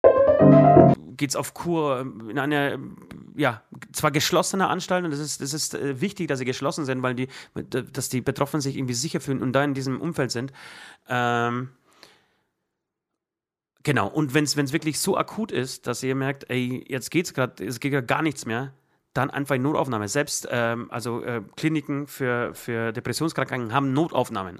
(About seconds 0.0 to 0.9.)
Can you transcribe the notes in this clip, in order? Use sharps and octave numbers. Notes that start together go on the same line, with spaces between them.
C5
C#5
D5
D3 G3 C4 D#5
E5
F5
C#3 F3 A#3 C#4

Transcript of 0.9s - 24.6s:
geht's auf Kur in eine, ja, zwar geschlossene Anstalt, und das ist, das ist äh, wichtig, dass sie geschlossen sind, weil die, dass die Betroffenen sich irgendwie sicher fühlen und da in diesem Umfeld sind. Ähm, Genau, und wenn es wirklich so akut ist, dass ihr merkt, ey, jetzt geht's gerade, es geht ja gar nichts mehr, dann einfach in Notaufnahme. Selbst ähm, also äh, Kliniken für, für Depressionskranken haben Notaufnahmen.